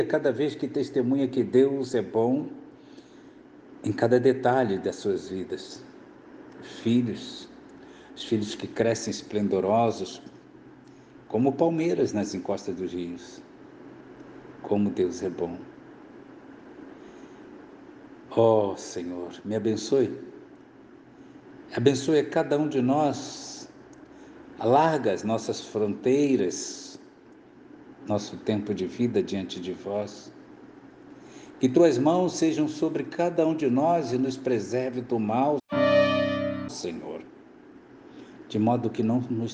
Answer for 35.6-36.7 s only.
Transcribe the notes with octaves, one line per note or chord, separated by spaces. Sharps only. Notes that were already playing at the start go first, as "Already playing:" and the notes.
G2 C3 D5 D#5